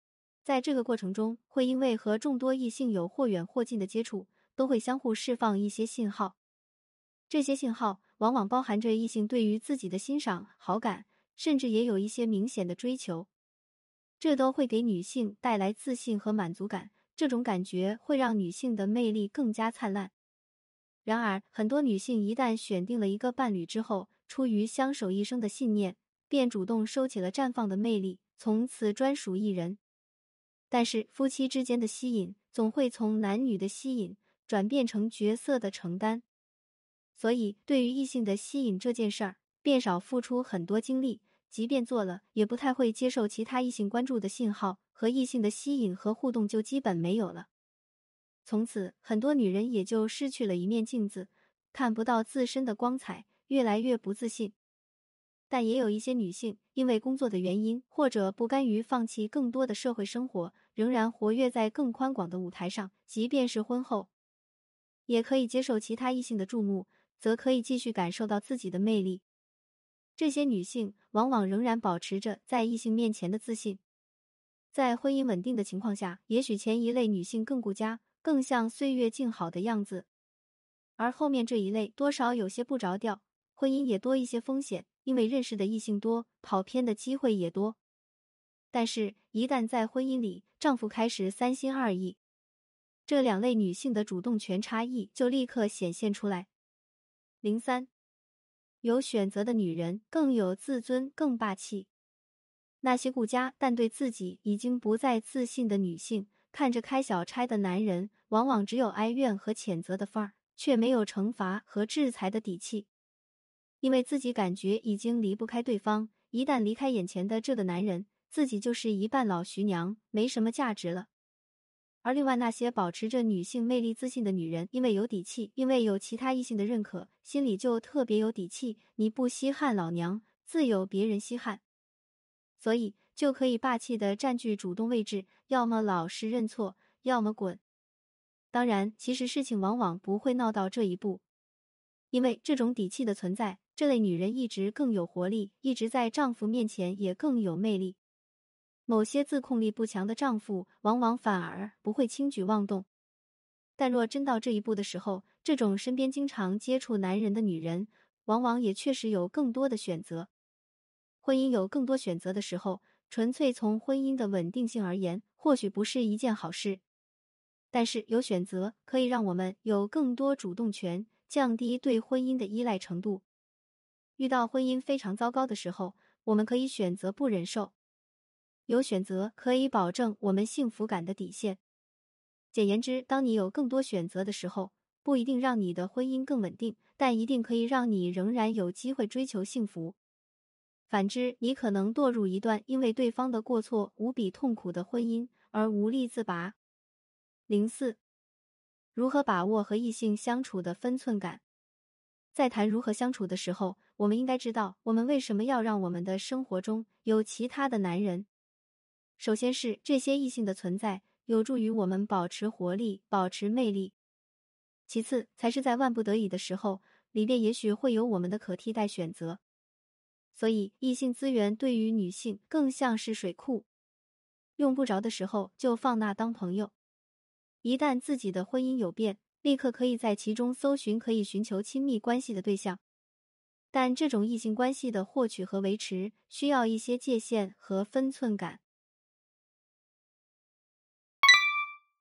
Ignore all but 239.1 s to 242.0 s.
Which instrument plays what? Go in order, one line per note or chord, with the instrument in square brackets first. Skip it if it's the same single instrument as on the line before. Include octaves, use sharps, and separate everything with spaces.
[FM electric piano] C#6
B6
D6